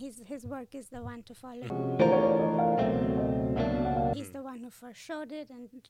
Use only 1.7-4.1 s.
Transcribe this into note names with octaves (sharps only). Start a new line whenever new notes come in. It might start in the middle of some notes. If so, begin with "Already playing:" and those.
Already playing: C3 F3 G#3 C#4 F#4
E3 A3 D4 F4 A#4 C5
C#5
D5
D#5
F5
C#2 B2 F#3 A3 C4 E5
D#5
C#2 B2 F#3 A#3 D4 E5
F#5
F5